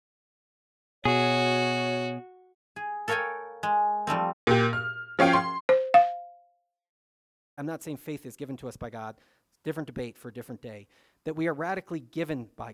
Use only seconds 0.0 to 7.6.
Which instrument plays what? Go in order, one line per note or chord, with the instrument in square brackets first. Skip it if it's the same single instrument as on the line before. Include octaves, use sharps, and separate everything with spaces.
[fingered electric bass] B2 [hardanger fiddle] F#4 [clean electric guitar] G#4 [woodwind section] C#5
[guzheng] G#4
A4 A#4 C#5 F5 G5 G#5
G#3
F3 G3 A3 C4
[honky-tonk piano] A#2 G4
F6
F3 C#4 F5 G5
C6
[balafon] C5
F5